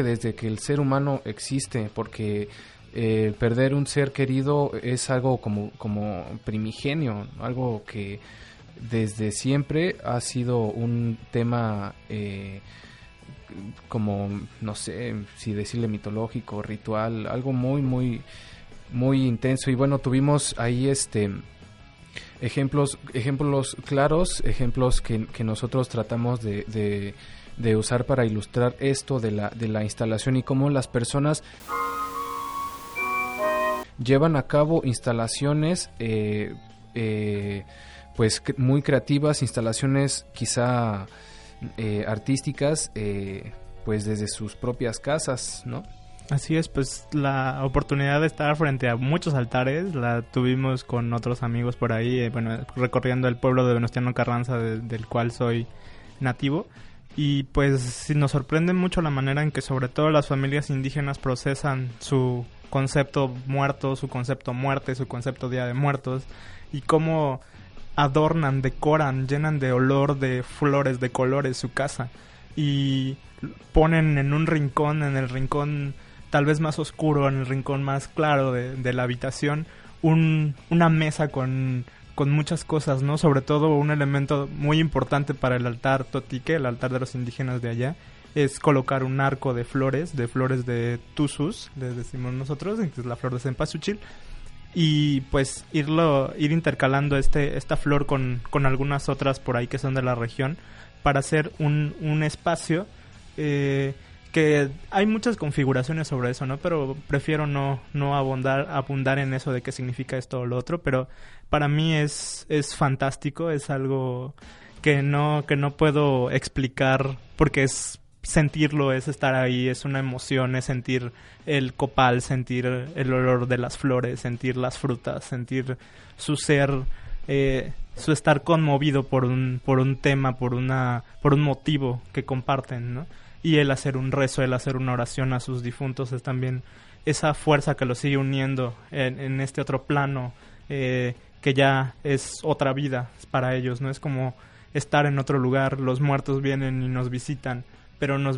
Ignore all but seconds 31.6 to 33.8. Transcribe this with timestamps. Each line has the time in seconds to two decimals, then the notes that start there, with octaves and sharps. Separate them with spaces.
31.68 C#4 A#4 C6 D#6
32.14 C#6
32.96 B3 F#4 B4 D7
33.38 G#3 D#4 D#5